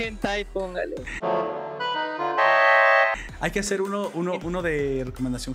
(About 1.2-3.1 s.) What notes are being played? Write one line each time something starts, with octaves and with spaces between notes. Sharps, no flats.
E2 D3 F3 F#3 A3
D3
B4 B5 F#6
D#4
D3 F4
C#5 D#5 E5 G5 A5 C6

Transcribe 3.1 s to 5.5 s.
Hay que hacer uno, uno, uno de recomendación.